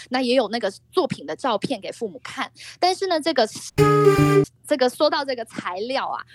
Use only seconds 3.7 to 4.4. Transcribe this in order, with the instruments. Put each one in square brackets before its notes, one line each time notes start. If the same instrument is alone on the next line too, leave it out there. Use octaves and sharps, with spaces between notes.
[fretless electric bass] D3 [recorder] G#4
[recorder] G4
[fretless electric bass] D3